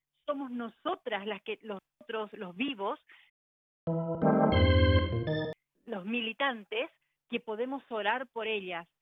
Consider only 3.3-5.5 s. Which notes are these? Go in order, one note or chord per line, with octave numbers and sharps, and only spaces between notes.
E3
D#3 G3 A3 C4
E2 G2 C5 C6
A#2
D#3 A6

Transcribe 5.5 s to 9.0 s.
los militantes, que podemos orar por ellas.